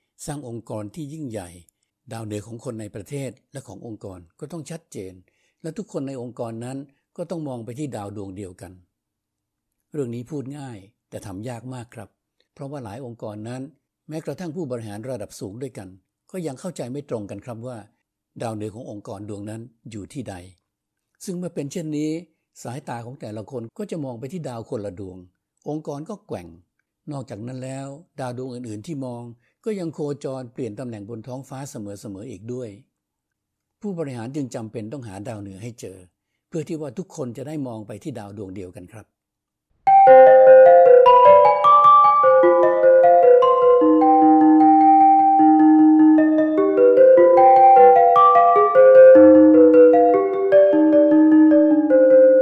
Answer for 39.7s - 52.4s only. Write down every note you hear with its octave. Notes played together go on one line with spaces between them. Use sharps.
G5
C5
D#5
C5
F5
B4
B5
D5
G#5
D6
D6
G#5
C5
F4
D#5
C5
F5
B4
C6
B4
D#4
G5
D#4
D#4
G5
G5
G5
G5
D#4
D#4
D#4
D#4
D#5
D#5
G4
B4
C5
F4
G5
G5
B4
F5
D6
F5
G#4
C5
C5
D#4
D#4
B4
B4
F5
G4
G4
D5
D#4
D5
D#4
D#4
D5
D4
C5
C5